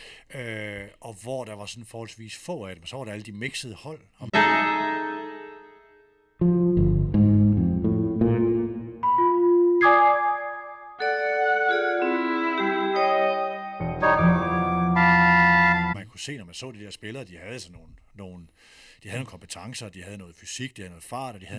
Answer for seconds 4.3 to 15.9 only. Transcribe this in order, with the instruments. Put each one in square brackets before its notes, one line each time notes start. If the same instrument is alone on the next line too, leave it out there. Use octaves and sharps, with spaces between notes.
[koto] D#4 G#4 A4 D#5 E5
[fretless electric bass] F3
G1
G#2
F2
A2
A#2
[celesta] B5
F4
D5 G#5 D6 D#6 G#6 C7
[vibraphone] A4 D5 [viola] F#5
[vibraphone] F4 G#4 D5
[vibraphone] C4 [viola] E4
[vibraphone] G3 G4
[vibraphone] C#5 G5 [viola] D#5
[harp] E1 C#7
[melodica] G3 D#4 C#5
[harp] E2 F3 [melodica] D6
[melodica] F5 A5 B5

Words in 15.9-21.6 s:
man kunne se, når man så de der spillere, de havde sådan nogle, nogle, de havde nogle kompetencer, de havde noget fysik, de havde noget fart, og de havde